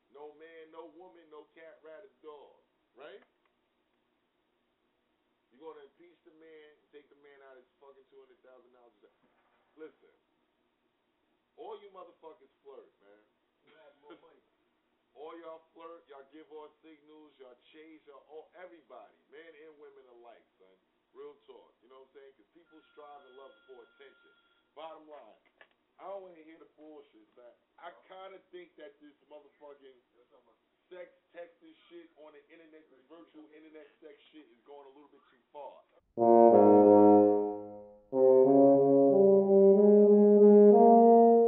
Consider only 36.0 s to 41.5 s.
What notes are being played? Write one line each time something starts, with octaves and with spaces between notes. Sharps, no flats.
A#2
G#2
G#2
C3
C#3
C#3
G3
G3
G#3
G#3
G#3
A#3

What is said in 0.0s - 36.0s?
No man, no woman, no cat, rat, or dog. Right? You're gonna impeach the man, take the man out of his fucking two hundred thousand dollars. Listen, all you motherfuckers flirt, man. You have more money. All y'all flirt, y'all give off signals, y'all chase, y'all all everybody, men and women alike, son. Real talk, you know what I'm saying? Because people strive and love for attention. Bottom line, I don't want to hear the bullshit, son. I kind of think that this motherfucking sex text this shit on the internet, this virtual internet sex shit is going a little bit too far.